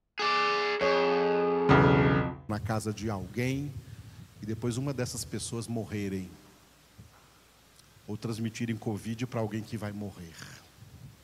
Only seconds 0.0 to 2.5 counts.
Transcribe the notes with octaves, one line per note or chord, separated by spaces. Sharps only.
G#4 D5
F2 G#4 C#5
B1 E2 C#3